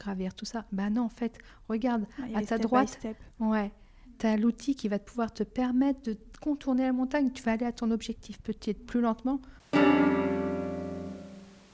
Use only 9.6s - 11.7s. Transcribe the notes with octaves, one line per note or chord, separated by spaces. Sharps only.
F2 G3 C#4 D4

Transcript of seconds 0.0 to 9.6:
gravir tout ça. Ben non, en fait, regarde ah, à ta droite. Ouais. Tu as l'outil qui va pouvoir te permettre de contourner la montagne. Tu vas aller à ton objectif peut-être plus lentement.